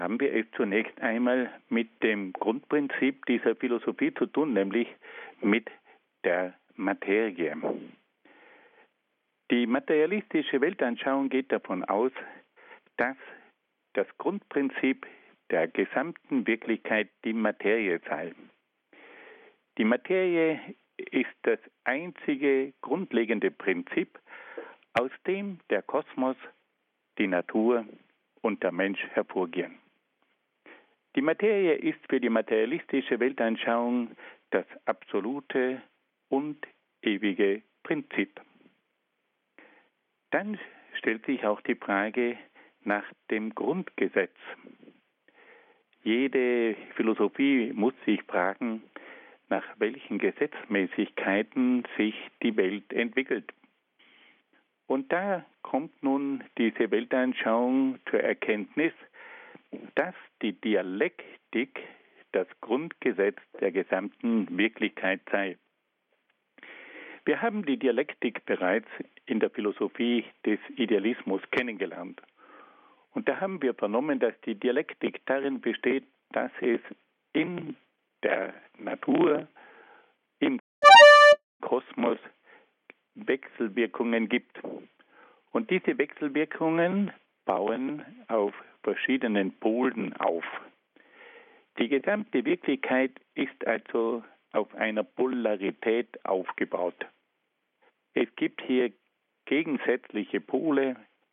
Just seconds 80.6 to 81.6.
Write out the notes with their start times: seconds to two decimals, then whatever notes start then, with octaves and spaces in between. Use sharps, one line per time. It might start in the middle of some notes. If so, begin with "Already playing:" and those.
80.84 D5
80.90 G5
80.95 A#5
81.01 D5